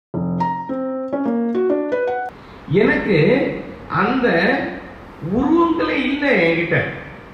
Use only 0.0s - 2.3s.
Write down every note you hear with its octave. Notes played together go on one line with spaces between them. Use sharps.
F1
A#5
C4
C#4
A#3
F#4
D4
B4
F#5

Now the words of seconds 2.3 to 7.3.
எனக்கு அந்த உருவங்களே இல்லை என்கிட்ட.